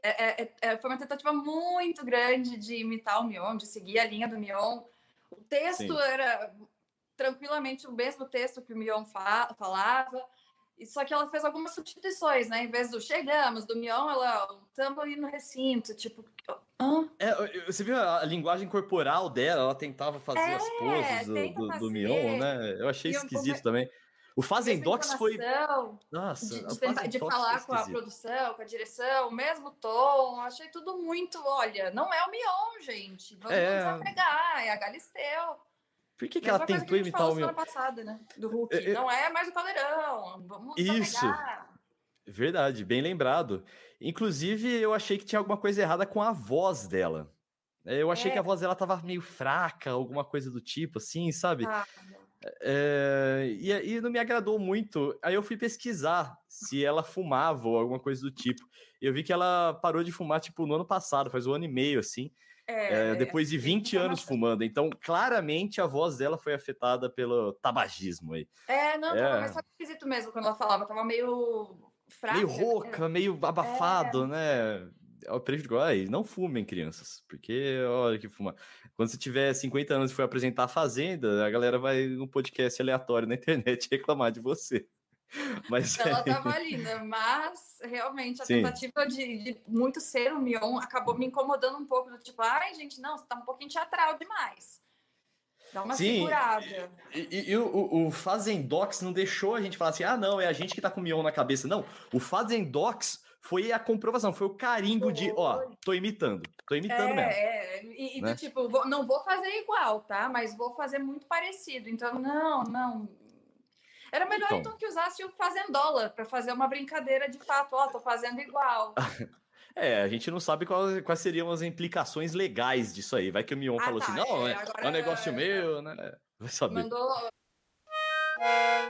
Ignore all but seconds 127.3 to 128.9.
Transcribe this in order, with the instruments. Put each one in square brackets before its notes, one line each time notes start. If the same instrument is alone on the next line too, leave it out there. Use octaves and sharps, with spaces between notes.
[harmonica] D#5
[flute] G6
[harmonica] A#3 B4 G#5 [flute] F5